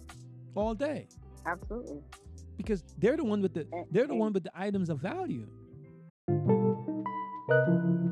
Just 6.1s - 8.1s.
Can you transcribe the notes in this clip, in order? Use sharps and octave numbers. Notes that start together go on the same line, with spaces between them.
G#2 D3 F4
B2 G3 A4
D#4
B5
C3 A#4 B4 D#5 F#6
C#3 F3 E4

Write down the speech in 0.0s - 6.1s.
all day Absolutely. Because they're the one with the they're the one with the items of value.